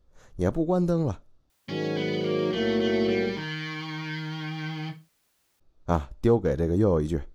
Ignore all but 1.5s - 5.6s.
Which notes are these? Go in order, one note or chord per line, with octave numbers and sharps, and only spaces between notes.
G#2 D#3 F#3 C#4
B3
A#3
B1 A2 F#3 A3 A#3
A3
G3
D#3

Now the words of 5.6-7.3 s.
啊，丢给这个佑佑一句